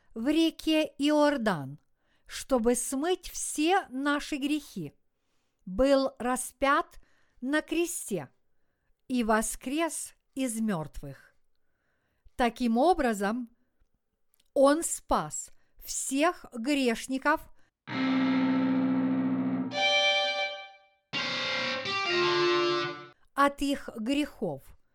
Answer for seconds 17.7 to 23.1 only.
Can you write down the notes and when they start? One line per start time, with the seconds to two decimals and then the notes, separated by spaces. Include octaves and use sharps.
17.89 B1 C4
19.72 D5 G5
21.15 C#4 C5
21.86 G4
22.06 F4 D#5 F5
22.20 D3